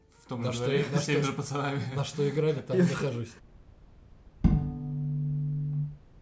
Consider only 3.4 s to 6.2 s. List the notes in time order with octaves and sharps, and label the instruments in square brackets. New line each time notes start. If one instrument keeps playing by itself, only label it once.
[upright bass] D3 B3